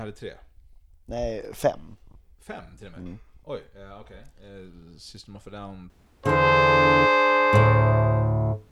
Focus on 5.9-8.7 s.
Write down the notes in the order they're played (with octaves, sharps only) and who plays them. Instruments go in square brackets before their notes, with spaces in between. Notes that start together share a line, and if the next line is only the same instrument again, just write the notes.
[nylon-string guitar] E2 D3 [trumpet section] D4 G#4 C5
[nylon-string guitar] D2 A2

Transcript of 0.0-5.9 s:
hade tre. Nej, fem. Fem till och med. Mm. Oj, eh, okej. Eh, System of a Down,